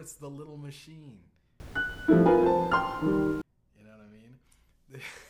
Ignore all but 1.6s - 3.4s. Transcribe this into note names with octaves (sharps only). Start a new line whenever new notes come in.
F#6
F3 G3 A3 C4 E4
F4 A#4 B4 G#5
C5 A5
G5 C6 F6
D#3 G3